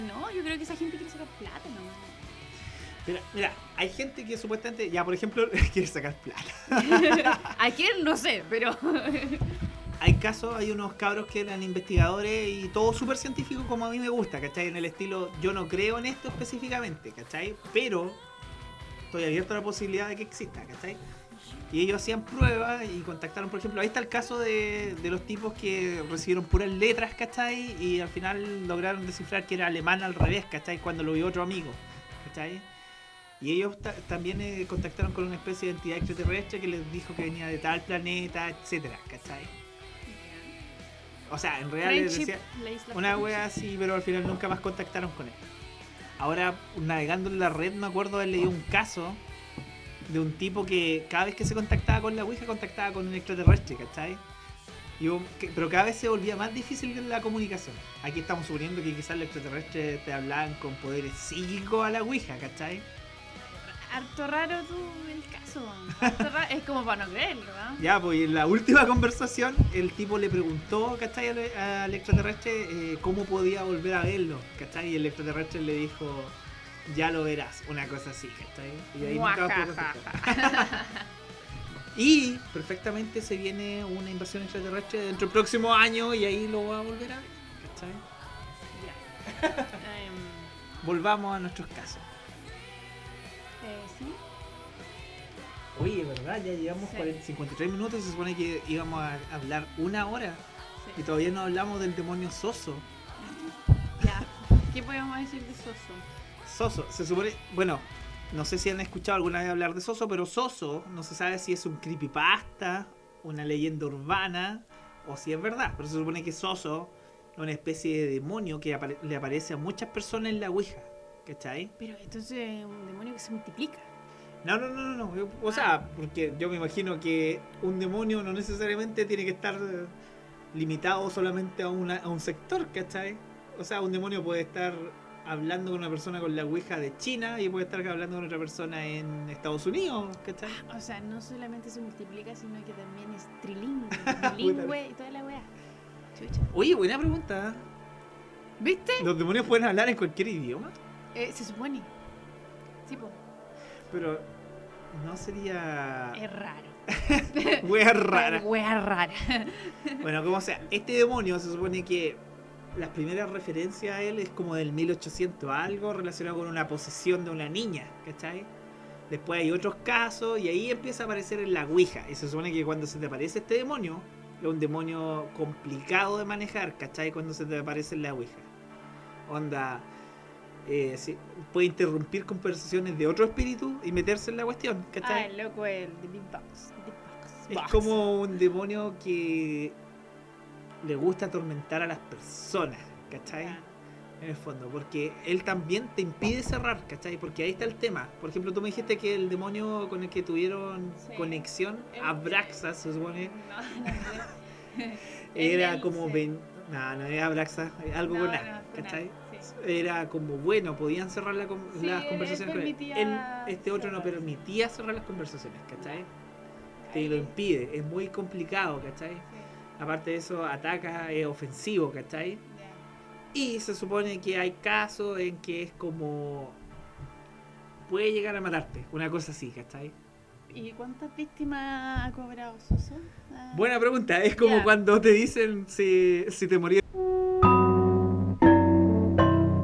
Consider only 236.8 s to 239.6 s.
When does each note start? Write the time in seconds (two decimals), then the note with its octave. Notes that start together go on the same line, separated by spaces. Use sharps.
236.96 F#4
237.43 G2 F#3 C4 B5 D#6
238.42 F#2 F#3 C4 E4 D5
238.86 A3
239.18 F#2 B2 D#3 E4 C#5 D#5 C6